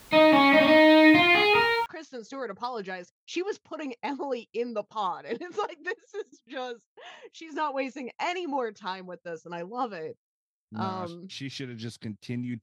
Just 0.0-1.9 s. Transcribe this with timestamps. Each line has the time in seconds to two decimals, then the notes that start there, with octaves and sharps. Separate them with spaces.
0.12 D#4
0.33 C#4
0.53 D#4
0.61 C#4
0.67 D#4
1.15 F4
1.35 G#4
1.55 A#4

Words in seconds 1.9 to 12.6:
Kristen Stewart apologized, she was putting Emily in the pod. And it's like, this is just, she's not wasting any more time with this. And I love it. Nah, sh- Um, she should have just continued